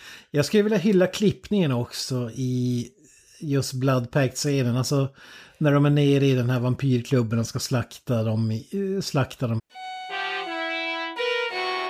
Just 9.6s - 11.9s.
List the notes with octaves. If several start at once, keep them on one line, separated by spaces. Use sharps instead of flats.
F#5
F3 G4
E4
A#4 B4
E2 C3 E3 F#4 C#6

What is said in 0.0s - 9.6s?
Jag skulle vilja hylla klippningen också i just Blood Pact-scenen. Alltså när de är nere i den här vampyrklubben och ska slakta de, eh, slakta de